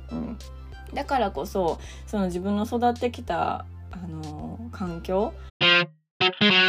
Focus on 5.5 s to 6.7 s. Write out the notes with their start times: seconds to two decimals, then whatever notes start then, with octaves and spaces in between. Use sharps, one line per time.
5.63 F3
6.21 F#3
6.41 G#3
6.51 F#3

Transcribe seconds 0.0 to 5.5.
うん、だからこそその自分の育ってきたあの環境